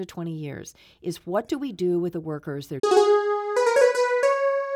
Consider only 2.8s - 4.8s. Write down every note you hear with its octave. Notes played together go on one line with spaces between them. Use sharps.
G#4
F#4
G#4
B4
A#4
C#5
B4
B4
C#5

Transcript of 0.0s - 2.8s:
to 20 years is what do we do with the workers that are